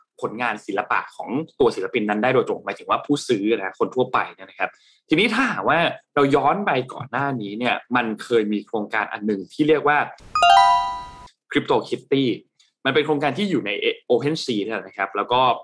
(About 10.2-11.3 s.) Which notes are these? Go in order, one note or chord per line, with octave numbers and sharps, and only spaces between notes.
D#6
F5
G5
B5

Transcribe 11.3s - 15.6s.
Crypto Kitty มันเป็นโครงการที่อยู่ใน OpenSea เนี่ยนะครับ แล้วก็